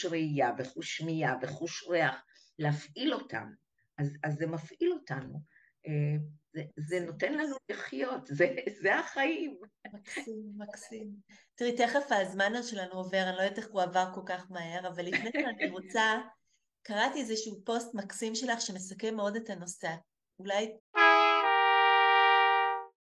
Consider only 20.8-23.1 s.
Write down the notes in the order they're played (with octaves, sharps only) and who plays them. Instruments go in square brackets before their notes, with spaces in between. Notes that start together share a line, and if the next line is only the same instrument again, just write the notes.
[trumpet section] E4 G#4
G4 A#4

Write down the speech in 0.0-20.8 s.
ראייה וחוש שמיעה וחוש ריח, להפעיל אותם, אז, אז זה מפעיל אותנו. אה, זה, זה נותן לנו לחיות, זה, זה החיים. מקסים, מקסים. תראי, תכף הזמן שלנו עובר, אני לא יודעת איך הוא עבר כל כך מהר, אבל לפני כן אני רוצה, קראתי איזשהו פוסט מקסים שלך שמסכם מאוד את הנושא. אולי